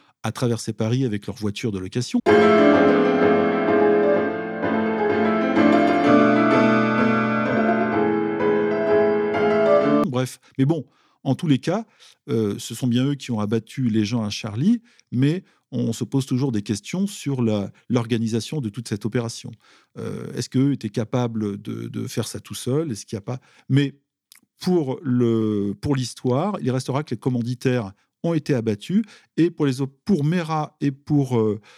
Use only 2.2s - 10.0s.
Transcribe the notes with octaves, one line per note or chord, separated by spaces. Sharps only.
A2 F3 G#3 F4
E4
D4
A2 F3 G#3 C4
B3
C4
A2 F3 G#3 B3
C4
E4
A2 F3 G#3 F4
G#4
C5
D5
A2 F3 A3 C5
A2 F3 A3 B4
A4
A4
G#4
A2 F3 A3 F4
E4
C4
A2 F3 A3 D4
F4
F4
B2 A3 D4
F4
E4
B2 A3 A4
B2 A3
B2 A3 C5
F4
F4
F4
A2 E3 G#3 A4
A2 E3 G#3 B4
C5
E5
A2 E3 G#3 E5
A2 E3 G#3 F5
E5
D5
D3 A3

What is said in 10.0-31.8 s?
Bref, mais bon, en tous les cas, euh, ce sont bien eux qui ont abattu les gens à Charlie, mais on se pose toujours des questions sur l'organisation de toute cette opération. Euh, est-ce qu'eux étaient capables de, faire ça tout seuls? Est-ce qu'il n'y a pas? Mais pour l'histoire, pour il restera que les commanditaires ont été abattus. Et pour, les, pour Mera et pour euh,